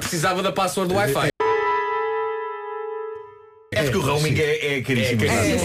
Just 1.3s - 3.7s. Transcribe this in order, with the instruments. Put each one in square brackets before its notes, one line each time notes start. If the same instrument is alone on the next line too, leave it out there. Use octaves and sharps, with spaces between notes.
[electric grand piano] G#4 A4 B5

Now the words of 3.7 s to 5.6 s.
É porque o roaming é, é caríssimo. É caríssimo.